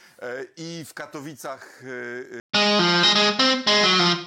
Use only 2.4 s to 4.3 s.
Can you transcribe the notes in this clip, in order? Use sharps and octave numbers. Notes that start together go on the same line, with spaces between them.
G#3
F3
G#3
G#3
C4
G#3
F#3
F3